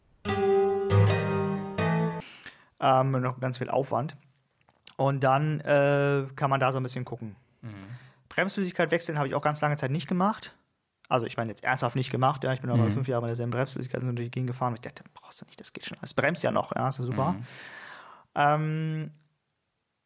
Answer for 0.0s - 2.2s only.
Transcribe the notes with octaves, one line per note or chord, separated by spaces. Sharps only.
G#3 G4
G#2 E3 F3
D#3 G3 D#5
E3 A3 D#5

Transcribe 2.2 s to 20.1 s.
Ähm, noch ganz viel Aufwand. Und dann äh, kann man da so ein bisschen gucken. Bremsflüssigkeit wechseln habe ich auch ganz lange Zeit nicht gemacht. Also ich meine jetzt ernsthaft nicht gemacht, ja, ich bin aber fünf Jahre mit derselben Bremsflüssigkeit durch die Gegend gefahren und ich dachte, brauchst du nicht, das geht schon. Es bremst ja noch, ja, ist ja super. Ähm,